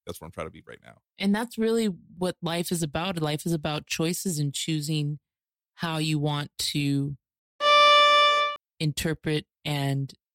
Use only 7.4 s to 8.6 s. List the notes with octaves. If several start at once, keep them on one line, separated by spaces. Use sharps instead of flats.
D5